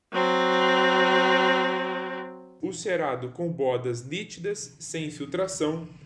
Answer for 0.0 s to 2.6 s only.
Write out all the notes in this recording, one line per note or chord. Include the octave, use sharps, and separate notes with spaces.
F#3 C4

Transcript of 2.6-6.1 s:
Ulcerado com bordas nítidas, sem infiltração.